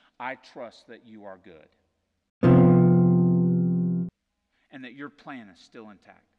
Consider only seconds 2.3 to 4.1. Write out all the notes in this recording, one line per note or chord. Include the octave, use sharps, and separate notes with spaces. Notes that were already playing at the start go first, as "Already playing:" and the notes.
C3 F3 B3